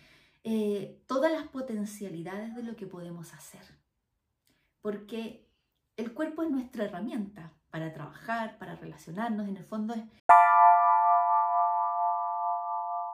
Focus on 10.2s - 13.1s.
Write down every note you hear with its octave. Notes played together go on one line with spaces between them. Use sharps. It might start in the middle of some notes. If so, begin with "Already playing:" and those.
F5 A5 B5 D6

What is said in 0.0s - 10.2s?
eh, todas las potencialidades de lo que podemos hacer. Porque el cuerpo es nuestra herramienta para trabajar, para relacionarnos, en el fondo